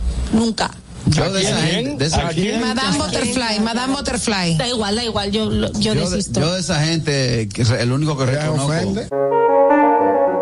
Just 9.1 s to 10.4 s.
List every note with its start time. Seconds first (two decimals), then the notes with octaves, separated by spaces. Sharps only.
9.11 C#3
9.31 A#4
9.48 C#4
9.70 D4
9.83 A#3
10.00 G2
10.13 C#4
10.27 F#3